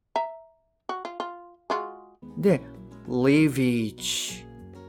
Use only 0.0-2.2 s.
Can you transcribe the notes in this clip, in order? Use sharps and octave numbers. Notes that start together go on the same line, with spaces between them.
E5 A#5
F#4
F4
F4
G#3 F4 F#4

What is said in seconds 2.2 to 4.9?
で、live each,